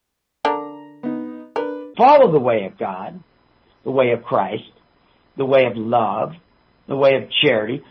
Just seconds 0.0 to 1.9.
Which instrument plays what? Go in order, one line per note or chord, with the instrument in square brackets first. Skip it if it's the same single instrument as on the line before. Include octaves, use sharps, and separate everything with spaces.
[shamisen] D3 D4 A#4 [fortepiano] A#5
[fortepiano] B3 D#4
[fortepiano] D4 B4 [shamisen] A#4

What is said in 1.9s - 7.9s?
follow the way of God, the way of Christ, the way of love, the way of charity,